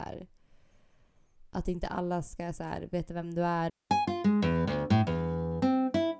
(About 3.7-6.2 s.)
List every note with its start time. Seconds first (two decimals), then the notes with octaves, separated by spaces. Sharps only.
3.91 G#5
4.07 F4
4.24 G#3
4.42 E2
4.67 D2
4.90 A2
5.07 E2
5.62 C4
5.94 E4